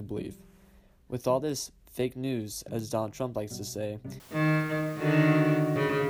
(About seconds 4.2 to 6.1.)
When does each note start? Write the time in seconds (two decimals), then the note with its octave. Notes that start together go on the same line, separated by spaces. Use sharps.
4.32 D#3
4.98 D3 D#3 F#4
5.75 C#3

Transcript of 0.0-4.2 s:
to believe? With all this fake news, as Donald Trump likes to say,